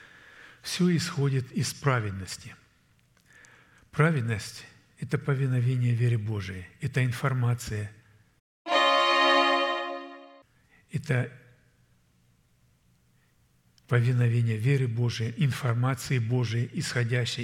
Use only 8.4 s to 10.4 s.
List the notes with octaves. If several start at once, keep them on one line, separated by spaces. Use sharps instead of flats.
C#4 F4 D#5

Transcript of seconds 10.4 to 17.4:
это повиновение веры Божией, информации Божией, исходящей